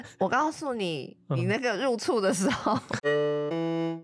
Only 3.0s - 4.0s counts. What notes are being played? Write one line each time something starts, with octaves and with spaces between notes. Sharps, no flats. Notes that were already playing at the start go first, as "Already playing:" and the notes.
D3
E3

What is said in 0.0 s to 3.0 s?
我告诉你，你那个入厝的时候，